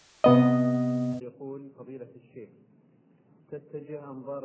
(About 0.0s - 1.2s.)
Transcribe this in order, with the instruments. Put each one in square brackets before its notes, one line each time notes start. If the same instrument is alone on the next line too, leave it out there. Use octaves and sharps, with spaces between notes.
[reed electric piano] C3 B3 D#5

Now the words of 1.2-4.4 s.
يقول فضيلة الشيخ تتجه أنظار